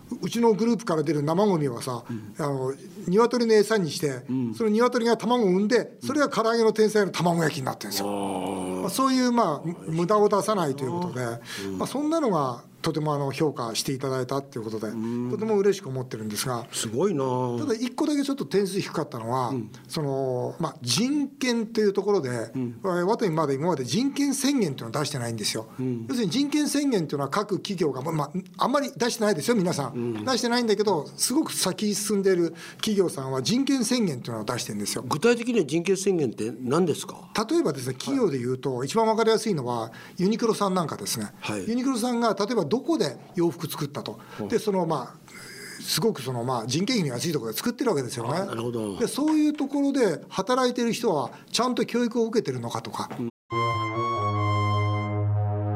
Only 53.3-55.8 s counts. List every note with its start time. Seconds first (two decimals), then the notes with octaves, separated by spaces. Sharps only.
53.52 A#2 C6
53.74 A2
53.95 A#2 C#6
54.16 G#2
54.38 C6